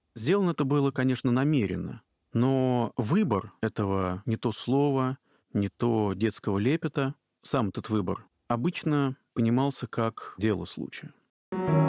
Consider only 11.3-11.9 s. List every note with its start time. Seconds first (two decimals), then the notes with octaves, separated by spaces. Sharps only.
11.52 F#3
11.67 D#3 C#4 E4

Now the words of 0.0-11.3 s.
Сделано это было, конечно, намеренно, но выбор этого не то слова, не то детского лепета, сам этот выбор, обычно понимался как дело случая.